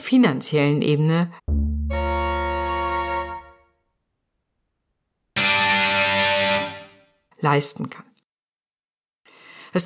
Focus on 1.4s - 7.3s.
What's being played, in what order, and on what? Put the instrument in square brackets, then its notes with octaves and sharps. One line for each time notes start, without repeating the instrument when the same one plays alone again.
[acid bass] D2
[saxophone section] F3 A#4 C#5
[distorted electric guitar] G3 D4